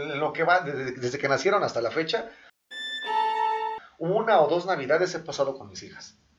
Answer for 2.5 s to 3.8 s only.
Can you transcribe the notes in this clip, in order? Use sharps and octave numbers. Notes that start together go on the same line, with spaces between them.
A6
A4 A5 A#5